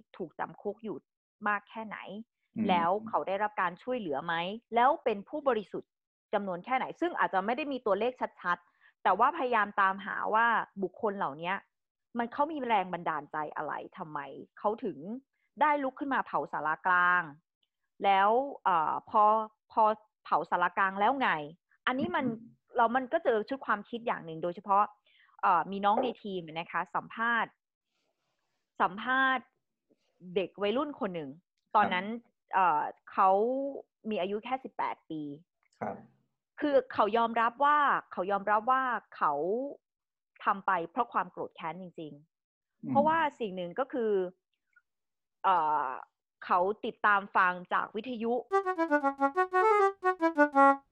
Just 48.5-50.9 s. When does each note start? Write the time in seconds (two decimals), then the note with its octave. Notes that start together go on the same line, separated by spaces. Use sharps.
48.53 G4
48.65 F#4
48.78 E4
48.90 D4
49.03 C#4
49.20 C#4
49.37 F#4
49.54 F#4
49.62 A4
49.70 G#4
49.79 G4
50.04 F#4
50.22 E4
50.38 D4
50.55 C#4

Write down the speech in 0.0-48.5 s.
ถูกจำคุกอยู่มากแค่ไหนแล้วเขาได้รับการช่วยเหลือไหมแล้วเป็นผู้บริสุทธิ์จำนวนแค่ไหน ซึ่งอาจจะไม่ได้มีตัวเลขชัดๆแต่ว่าพยายามตามหาว่าบุคคลเหล่านี้มันเขามีแรงบันดาลใจอะไรทำไมเขาถึงได้ลุกขึ้นมาเผาสารากลางแล้วอพอพอเผาสารกลางแล้วไงอันนี้มันเรามันก็เจอชุดความคิดอย่างหนึ่งโดยเฉพาะมีน้องในทีมนะคะ สัมภาษณ์สัมภาษณ์เด็กวัยรุ่นคนหนึ่งตอนนั้นเขามีอายุแค่สิบแปดปีครับคือเขายอมรับว่าเขายอมรับว่าเขาทำไปเพราะความโกรธแค้นจริงๆ เพราะว่าสิ่งหนึ่งก็คือเขาติดตามฟังจากวิทยุ